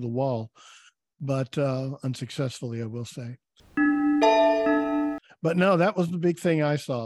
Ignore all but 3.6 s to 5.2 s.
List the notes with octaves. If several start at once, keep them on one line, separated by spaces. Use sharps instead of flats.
D4
A4 E5 A5
D4